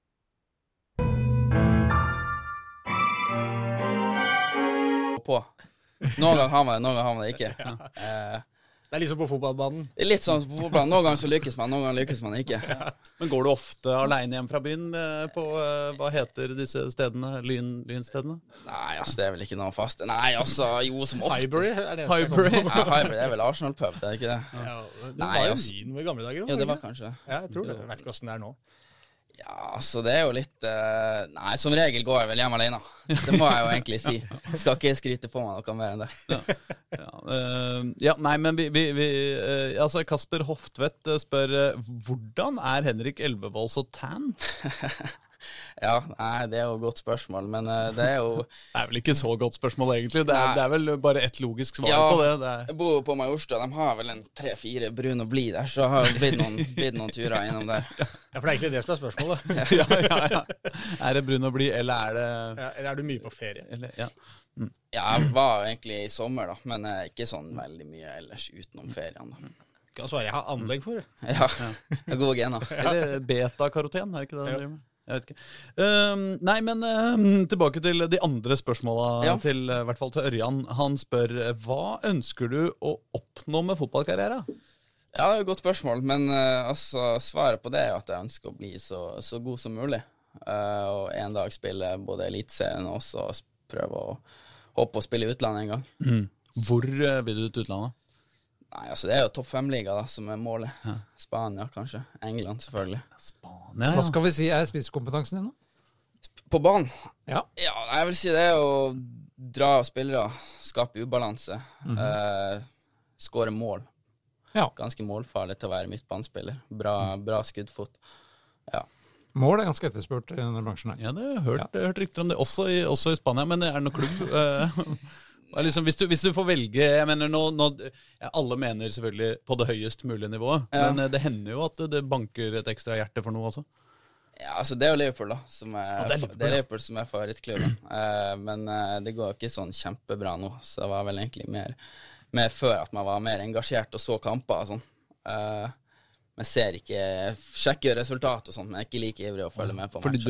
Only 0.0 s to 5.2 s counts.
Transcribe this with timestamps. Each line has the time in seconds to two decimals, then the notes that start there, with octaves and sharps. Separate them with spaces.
0.99 E1 D2 B4
1.51 A2 E3
1.90 D6 F6 A6
2.88 B5 D6 E6 C7
3.30 A#2 G3
3.79 G#3 C4 G4 A#4
4.15 F#5 G5 D6 G6 B6
4.51 C#4 G#4 A#4